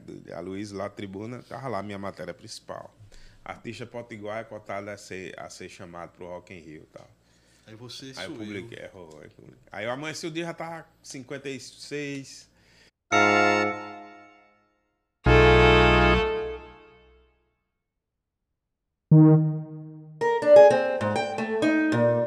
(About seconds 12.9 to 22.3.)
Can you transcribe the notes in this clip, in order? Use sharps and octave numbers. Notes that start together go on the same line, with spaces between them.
G#2 F4 F5 A5 A#5 E6 C#7
B1 A3 D#4 F4 G#4 A4
D#3
A#4
D4
G#4
C4
G#2
G5
A3
D#4
A#2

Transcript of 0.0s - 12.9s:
Do- A Luiz lá, Tribuna, tava lá a minha matéria principal. Artista potiguar é cotado a ser, a ser chamado pro Rock in Rio e tal. Aí você Aí eu subiu. publiquei. Aí eu amanheci o dia já tava 56.